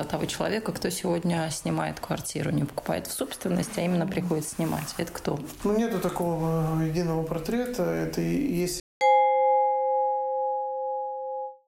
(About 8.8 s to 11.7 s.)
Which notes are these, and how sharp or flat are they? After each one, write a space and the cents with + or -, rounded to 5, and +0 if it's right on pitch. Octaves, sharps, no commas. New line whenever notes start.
C5 +0 G#5 +0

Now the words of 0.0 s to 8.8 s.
того человека, кто сегодня снимает квартиру, не покупает в собственность, а именно приходит снимать, это кто? Ну, нету такого единого портрета. Это есть